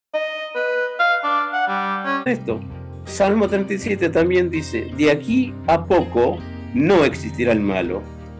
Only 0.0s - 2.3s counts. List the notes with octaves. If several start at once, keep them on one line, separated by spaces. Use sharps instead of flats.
D#5
B4
F5
D4
F#5
G3
C#4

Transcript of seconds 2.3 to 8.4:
esto. Salmo 37 también dice, de aquí a poco no existirá el malo.